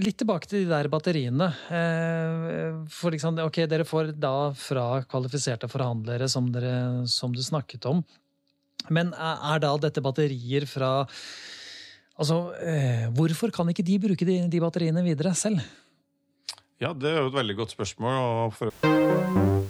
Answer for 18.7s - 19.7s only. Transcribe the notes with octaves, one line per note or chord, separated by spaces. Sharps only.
D#3 C5
F#3
G2